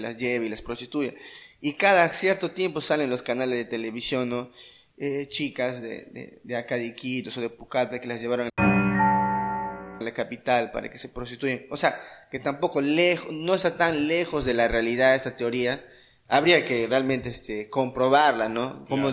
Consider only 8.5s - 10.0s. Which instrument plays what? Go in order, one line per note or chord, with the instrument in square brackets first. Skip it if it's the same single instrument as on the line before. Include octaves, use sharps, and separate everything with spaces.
[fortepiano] B1 G2 [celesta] D#7
[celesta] A5 A#6